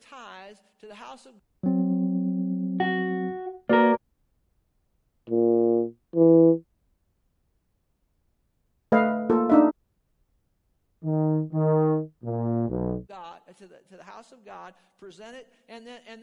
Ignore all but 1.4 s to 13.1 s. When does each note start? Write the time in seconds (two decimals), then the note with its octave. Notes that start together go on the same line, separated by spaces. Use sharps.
1.63 F#3 C4
2.80 F#4
3.69 A#3 F#4 A#4 B4 D5
5.30 A#2
6.16 E3
8.92 A3 B4 D#5 F5
9.30 A#3 F4 A4
9.50 D4 D#4 E5
11.04 D#3
11.53 D#3
12.24 A#2
12.69 B1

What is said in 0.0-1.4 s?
tithes to the house of